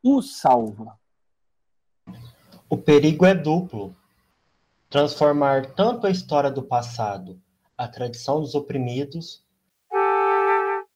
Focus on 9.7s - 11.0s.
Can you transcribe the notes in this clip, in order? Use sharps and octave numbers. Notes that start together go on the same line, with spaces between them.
G4 A4 F#5 G#5